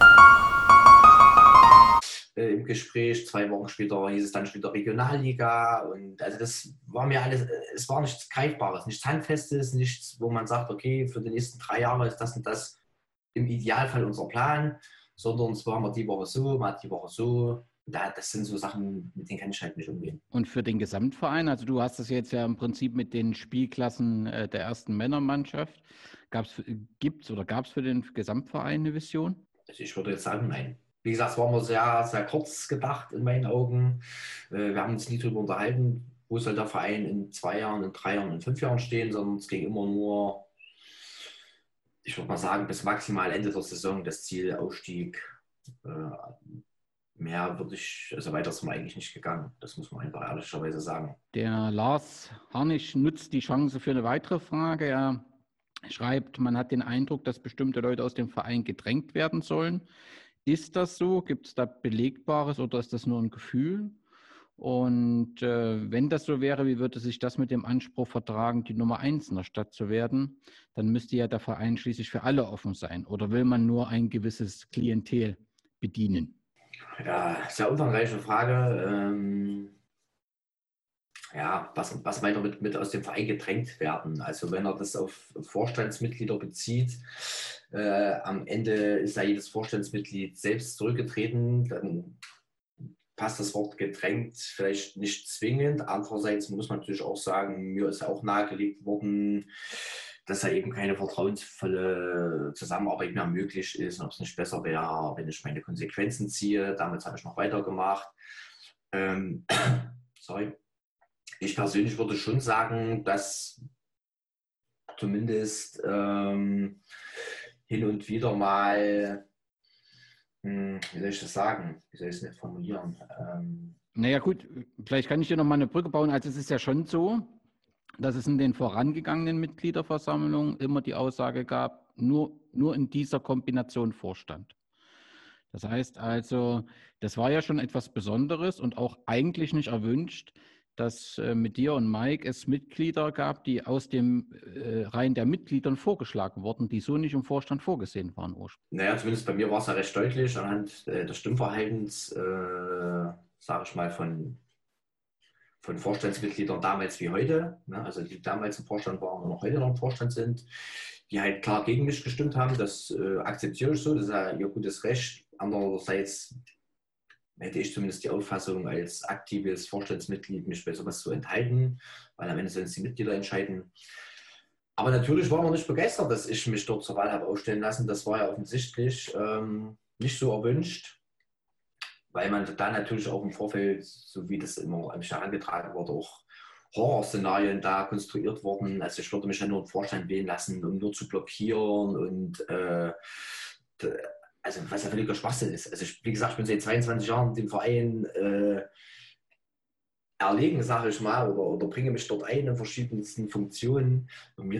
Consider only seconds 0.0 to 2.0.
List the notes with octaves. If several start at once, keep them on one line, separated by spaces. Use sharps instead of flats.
F6
C#6
C#6
C#6
D#6
C#6
D#6
C#6
C6
A#5
C6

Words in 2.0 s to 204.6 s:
äh, im Gespräch. Zwei Wochen später hieß es dann schon wieder Regionalliga. Und also das war mir alles, es war nichts Greifbares, nichts Handfestes, nichts, wo man sagt, okay, für die nächsten drei Jahre ist das und das im Idealfall unser Plan, sondern es war mal die Woche so, mal die Woche so. Da, das sind so Sachen, mit denen kann ich halt nicht umgehen. Und für den Gesamtverein, also du hast das jetzt ja im Prinzip mit den Spielklassen äh, der ersten Männermannschaft. Gibt es oder gab es für den Gesamtverein eine Vision? Also ich würde jetzt sagen, nein. Wie gesagt, es war nur sehr, sehr kurz gedacht in meinen Augen. Äh, wir haben uns nie darüber unterhalten, wo soll der Verein in zwei Jahren, in drei Jahren, in fünf Jahren stehen, sondern es ging immer nur, ich würde mal sagen, bis maximal Ende der Saison das Ziel Aufstieg. Mehr würde ich, also weiter sind wir eigentlich nicht gegangen. Das muss man einfach ehrlicherweise sagen. Der Lars Harnisch nutzt die Chance für eine weitere Frage. Er schreibt, man hat den Eindruck, dass bestimmte Leute aus dem Verein gedrängt werden sollen. Ist das so? Gibt es da Belegbares oder ist das nur ein Gefühl? Und äh, wenn das so wäre, wie würde sich das mit dem Anspruch vertragen, die Nummer eins in der Stadt zu werden? Dann müsste ja der Verein schließlich für alle offen sein. Oder will man nur ein gewisses Klientel bedienen? Ja, sehr umfangreiche Frage. Ähm, ja, was, was meint er mit, mit aus dem Verein gedrängt werden? Also wenn er das auf Vorstandsmitglieder bezieht, äh, am Ende ist ja jedes Vorstandsmitglied selbst zurückgetreten, dann passt das Wort gedrängt vielleicht nicht zwingend. Andererseits muss man natürlich auch sagen, mir ist auch nahegelegt worden, dass da eben keine vertrauensvolle Zusammenarbeit mehr möglich ist und ob es nicht besser wäre, wenn ich meine Konsequenzen ziehe. Damals habe ich noch weitergemacht. Ähm, sorry. Ich persönlich würde schon sagen, dass zumindest ähm, hin und wieder mal, hm, wie soll ich das sagen? Wie soll ich es nicht formulieren? Ähm, naja gut, vielleicht kann ich dir noch mal eine Brücke bauen. Also es ist ja schon so, dass es in den vorangegangenen Mitgliederversammlungen immer die Aussage gab, nur, nur in dieser Kombination Vorstand. Das heißt also, das war ja schon etwas Besonderes und auch eigentlich nicht erwünscht, dass äh, mit dir und Mike es Mitglieder gab, die aus dem äh, Reihen der Mitgliedern vorgeschlagen wurden, die so nicht im Vorstand vorgesehen waren ursprünglich. Naja, zumindest bei mir war es ja recht deutlich anhand äh, des Stimmverhaltens, äh, sage ich mal, von von Vorstandsmitgliedern damals wie heute, ne, also die damals im Vorstand waren und noch heute noch im Vorstand sind, die halt klar gegen mich gestimmt haben. Das äh, akzeptiere ich so, das ist ja ihr gutes Recht. Andererseits hätte ich zumindest die Auffassung, als aktives Vorstandsmitglied mich bei sowas zu enthalten, weil am Ende sollen es die Mitglieder entscheiden. Aber natürlich war man nicht begeistert, dass ich mich dort zur Wahl habe aufstellen lassen. Das war ja offensichtlich ähm, nicht so erwünscht weil man da natürlich auch im Vorfeld, so wie das immer an mich herangetragen wurde, auch Horrorszenarien da konstruiert wurden. Also ich würde mich ja nur im Vorstand wählen lassen, um nur zu blockieren und äh, also was ja völliger Schwachsinn ist. Also ich, wie gesagt, ich bin seit 22 Jahren dem Verein äh, erlegen, sage ich mal, oder, oder bringe mich dort ein in verschiedensten Funktionen und mir